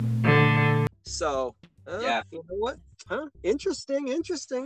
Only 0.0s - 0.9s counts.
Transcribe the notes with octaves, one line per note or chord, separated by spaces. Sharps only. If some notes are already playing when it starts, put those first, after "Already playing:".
Already playing: A#2 A3 C4
D3